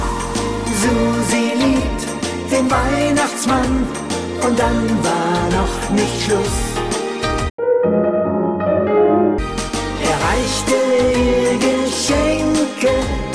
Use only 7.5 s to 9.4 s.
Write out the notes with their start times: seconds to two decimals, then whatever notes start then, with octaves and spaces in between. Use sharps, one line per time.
7.58 A#4
7.62 B4
7.83 F#2 F3 G#3 D#5
8.04 D#5
8.24 F#2 F3 G#3
8.60 D#5
8.66 G#2 F#3 D5
8.87 G#4
8.97 F4
9.08 G#2 F#3 D#4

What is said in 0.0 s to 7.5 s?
Susi liebt den Weihnachtsmann und dann war noch nicht Schluss.